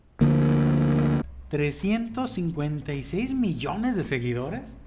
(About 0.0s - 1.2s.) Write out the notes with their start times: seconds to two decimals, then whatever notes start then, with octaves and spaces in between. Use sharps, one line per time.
0.21 D2 D3 F3 A#3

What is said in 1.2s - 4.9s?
356 millones de seguidores.